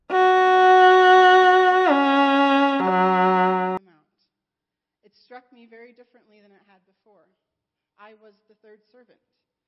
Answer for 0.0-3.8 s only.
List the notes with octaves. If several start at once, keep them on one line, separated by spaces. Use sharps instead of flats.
F#4
C#4
F#3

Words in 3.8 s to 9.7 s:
amount. It struck me very differently than it had before. I was the third servant.